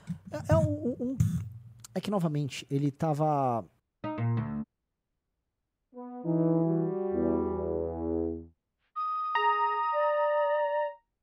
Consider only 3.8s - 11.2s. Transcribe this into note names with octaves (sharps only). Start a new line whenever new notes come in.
D#4
A#2
D2
B3
B1 E3 D#4
G3 F#4
E2
D#6
G#4 A#5
D5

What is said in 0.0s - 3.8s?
É, é um, um- é que, novamente, ele tava.